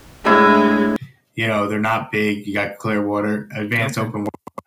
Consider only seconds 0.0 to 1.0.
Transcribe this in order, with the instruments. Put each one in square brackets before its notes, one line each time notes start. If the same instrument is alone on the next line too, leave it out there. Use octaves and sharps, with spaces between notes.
[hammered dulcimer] A2 D4 E4 [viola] G#3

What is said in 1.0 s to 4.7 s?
you know, they're not big. You got clear water, advanced Okay. open